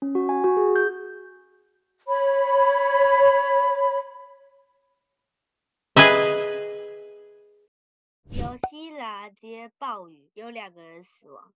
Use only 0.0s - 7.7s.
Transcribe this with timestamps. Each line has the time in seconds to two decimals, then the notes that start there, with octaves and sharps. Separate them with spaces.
0.02 C#4
0.15 F#4
0.29 G#5
0.44 F#4
0.57 G#4
0.76 G6
2.08 C#5 B5
5.96 G#4 B4 D#5 E5